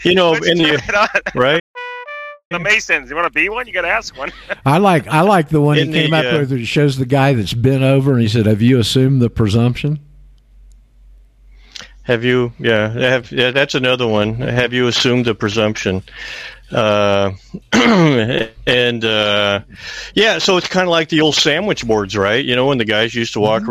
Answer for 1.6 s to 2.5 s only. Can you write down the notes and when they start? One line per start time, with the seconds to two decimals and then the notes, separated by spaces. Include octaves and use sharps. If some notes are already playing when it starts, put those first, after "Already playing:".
1.76 B4
2.06 D5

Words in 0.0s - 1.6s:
You know, Let's in the- right?